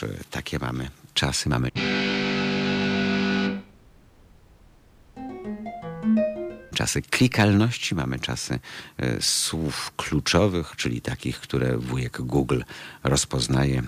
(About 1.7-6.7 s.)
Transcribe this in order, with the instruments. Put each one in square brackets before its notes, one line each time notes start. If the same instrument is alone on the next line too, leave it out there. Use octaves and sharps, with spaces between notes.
[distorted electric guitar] G3 B3
[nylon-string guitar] C4
F#4
G#3
F5
E3
A3
D#5
F4
C5